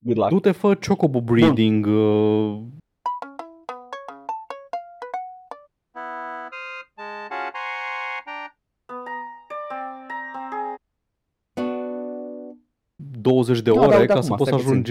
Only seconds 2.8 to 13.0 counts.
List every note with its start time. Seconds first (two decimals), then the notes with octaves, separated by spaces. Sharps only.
3.06 B5
3.22 C#4
3.39 E4
3.69 B3
3.93 C#5
4.08 C#3
4.29 A5
4.50 C#5
4.73 F5
5.02 B4
5.14 F#5
5.51 D5
5.96 B3 E4
6.52 C5 D#6 F6
6.98 G#3 A5
7.31 C#4 F4 F#4 G#4 F#5 A5
7.54 C5 F#5 G#5 A#5 C6 C#6
8.27 D4 G5 A#5
8.89 B3
9.06 A#5
9.50 D5
9.70 C4
10.10 A#5
10.34 C4
10.52 G#4
11.57 B3 D4 F#4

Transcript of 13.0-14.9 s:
20 de Da, ore da, uite ca acum, să poți să stai ajungi